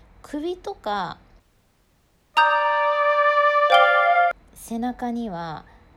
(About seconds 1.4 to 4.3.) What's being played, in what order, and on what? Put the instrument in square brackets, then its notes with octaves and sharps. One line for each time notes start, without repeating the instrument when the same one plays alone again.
[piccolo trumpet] D5 [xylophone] A#5 D#6 G6
[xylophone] C5 G5 G7 [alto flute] F5